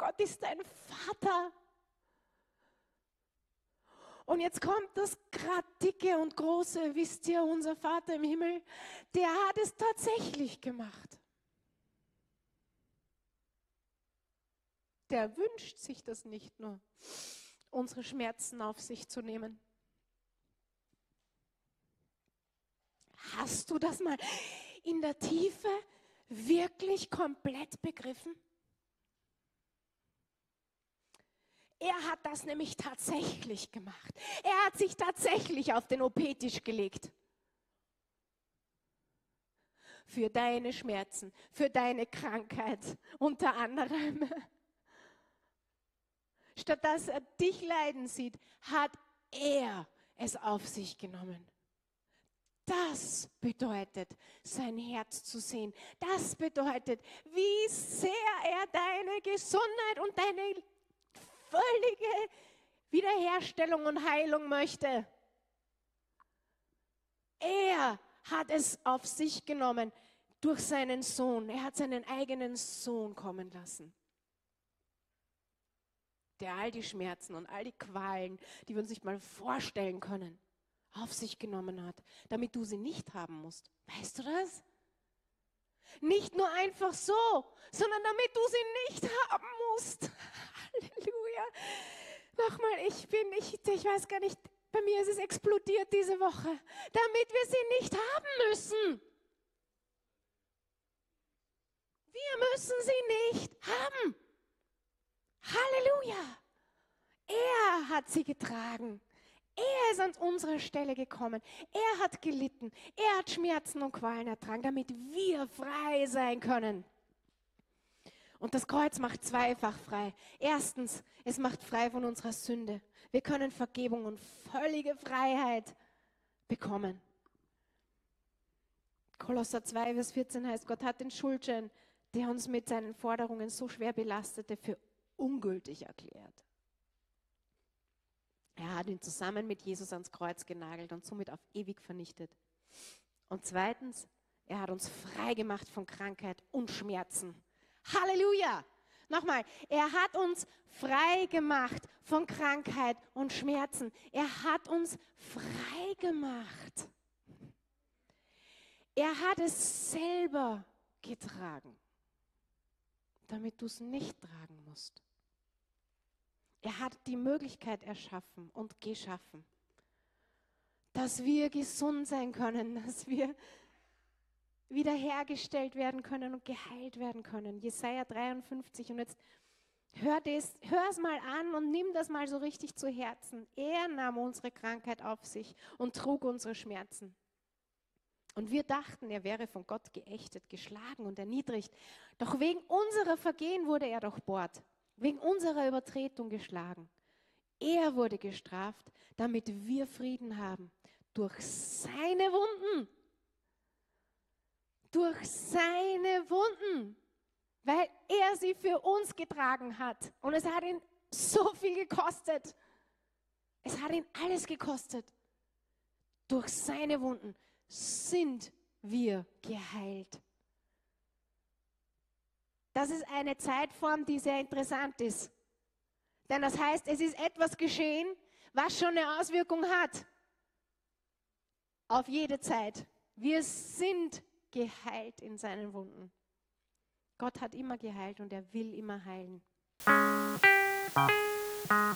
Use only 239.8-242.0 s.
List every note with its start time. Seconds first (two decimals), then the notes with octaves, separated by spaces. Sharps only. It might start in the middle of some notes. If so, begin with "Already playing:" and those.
239.87 G#3 C#4
240.44 G4
240.96 C#3 G5
241.09 G#4
241.70 G#3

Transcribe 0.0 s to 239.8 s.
Gott ist ein Vater. Und jetzt kommt das gerade dicke und große, wisst ihr, unser Vater im Himmel, der hat es tatsächlich gemacht. Der wünscht sich das nicht nur, unsere Schmerzen auf sich zu nehmen. Hast du das mal in der Tiefe wirklich komplett begriffen? Er hat das nämlich tatsächlich gemacht. Er hat sich tatsächlich auf den OP-Tisch gelegt. Für deine Schmerzen, für deine Krankheit unter anderem. Statt dass er dich leiden sieht, hat er es auf sich genommen. Das bedeutet, sein Herz zu sehen. Das bedeutet, wie sehr er deine Gesundheit und deine völlige Wiederherstellung und Heilung möchte. Er hat es auf sich genommen durch seinen Sohn. Er hat seinen eigenen Sohn kommen lassen, der all die Schmerzen und all die Qualen, die wir uns nicht mal vorstellen können, auf sich genommen hat, damit du sie nicht haben musst. Weißt du das? Nicht nur einfach so, sondern damit du sie nicht haben musst. Halleluja. Nochmal, ich bin, ich, ich weiß gar nicht, bei mir ist es explodiert diese Woche, damit wir sie nicht haben müssen. Wir müssen sie nicht haben. Halleluja. Er hat sie getragen. Er ist an unsere Stelle gekommen. Er hat gelitten. Er hat Schmerzen und Qualen ertragen, damit wir frei sein können. Und das Kreuz macht zweifach frei. Erstens, es macht frei von unserer Sünde. Wir können Vergebung und völlige Freiheit bekommen. Kolosser 2, Vers 14 heißt, Gott hat den Schuldschein, der uns mit seinen Forderungen so schwer belastete, für ungültig erklärt. Er hat ihn zusammen mit Jesus ans Kreuz genagelt und somit auf ewig vernichtet. Und zweitens, er hat uns frei gemacht von Krankheit und Schmerzen. Halleluja! Nochmal, er hat uns frei gemacht von Krankheit und Schmerzen. Er hat uns frei gemacht. Er hat es selber getragen, damit du es nicht tragen musst. Er hat die Möglichkeit erschaffen und geschaffen, dass wir gesund sein können, dass wir wiederhergestellt werden können und geheilt werden können. Jesaja 53. Und jetzt hör, es mal an und nimm das mal so richtig zu Herzen. Er nahm unsere Krankheit auf sich und trug unsere Schmerzen. Und wir dachten, er wäre von Gott geächtet, geschlagen und erniedrigt. Doch wegen unserer Vergehen wurde er durchbohrt, wegen unserer Übertretung geschlagen. Er wurde gestraft, damit wir Frieden haben. Durch seine Wunden. Durch seine Wunden. Weil er sie für uns getragen hat. Und es hat ihn so viel gekostet. Es hat ihn alles gekostet. Durch seine Wunden sind wir geheilt. Das ist eine Zeitform, die sehr interessant ist. Denn das heißt, es ist etwas geschehen, was schon eine Auswirkung hat auf jede Zeit. Wir sind geheilt in seinen Wunden. Gott hat immer geheilt und er will immer heilen.